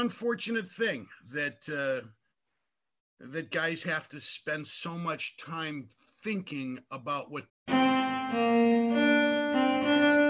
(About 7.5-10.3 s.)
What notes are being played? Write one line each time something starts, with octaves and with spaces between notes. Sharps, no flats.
C4
A#3
D4
C4
D4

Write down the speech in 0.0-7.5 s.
unfortunate thing that uh, that guys have to spend so much time thinking about what